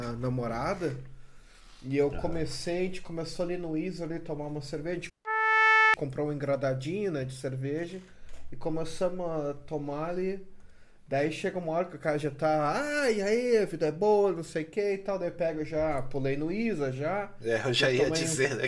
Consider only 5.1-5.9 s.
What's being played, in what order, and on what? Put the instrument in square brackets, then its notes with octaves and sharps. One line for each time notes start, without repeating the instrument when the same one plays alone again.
[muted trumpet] A4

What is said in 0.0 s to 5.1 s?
namorada. E eu comecei, a gente começou ali no Isa ali tomar uma cerveja, a gente